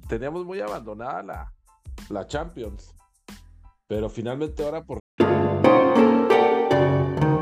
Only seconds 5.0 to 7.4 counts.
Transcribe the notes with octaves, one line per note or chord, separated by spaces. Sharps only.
G2 D3 G#3 A3 F4
C#4 D#4 F4 C5 F#5 G5
A#3 C#4 D#4 A4 A#4
G4 A4 A#4 D5 F#5 G5
B1 F#2 C#3 F#4 D5
D2 D#3